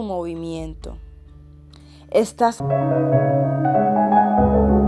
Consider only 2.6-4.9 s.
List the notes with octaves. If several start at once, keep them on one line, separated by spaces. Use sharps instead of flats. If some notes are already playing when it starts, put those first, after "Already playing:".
Already playing: C#3
C#5 E5
D#4
B4 D#5
C#3 C#5 E5
D#4
F#5
G#3 C#5 E5
E5 G#5
G#3
G#5
D#5 F#5
C#2 B4 D#5
A4 C#5
G#3 F#4 A4